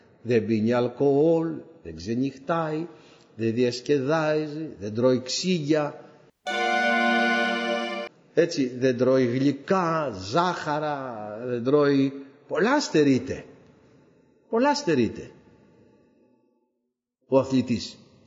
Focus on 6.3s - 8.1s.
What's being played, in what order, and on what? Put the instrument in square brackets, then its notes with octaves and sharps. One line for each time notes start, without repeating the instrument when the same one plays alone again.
[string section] G#3 A#3 F4 [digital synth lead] D5 [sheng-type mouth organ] F#5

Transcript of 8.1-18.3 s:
έτσι δεν τρώει γλυκά ζάχαρα δεν τρώει πολλά στερείται πολλά στερείται ο αθλητής